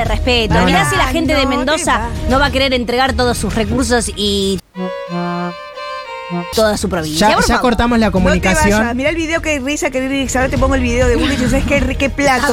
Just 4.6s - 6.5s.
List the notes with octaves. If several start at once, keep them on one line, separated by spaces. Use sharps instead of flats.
F#3 B4 C#5
F3 C5 D5
C5 D5
A#4 C5
F3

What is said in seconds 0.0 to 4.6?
de respeto. No, Mirá no. si la gente de No, Mendoza no va a querer entregar todos sus recursos y